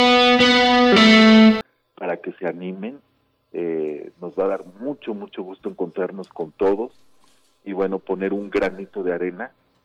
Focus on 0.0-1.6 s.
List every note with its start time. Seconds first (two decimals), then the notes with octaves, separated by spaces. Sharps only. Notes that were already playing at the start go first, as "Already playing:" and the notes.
Already playing: B3
0.40 B3
0.92 G3
0.96 A3